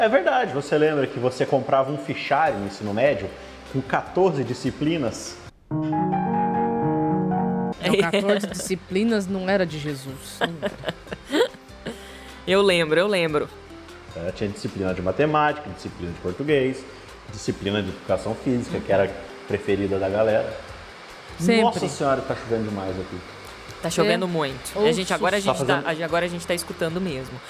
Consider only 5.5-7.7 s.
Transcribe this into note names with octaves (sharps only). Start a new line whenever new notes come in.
D#3
G#5
F#3
G5
A#3
G#5
A#3 G#5
D#3
F#3
F#5
A#3 G5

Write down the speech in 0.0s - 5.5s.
É verdade, você lembra que você comprava um fichário no ensino médio com 14 disciplinas?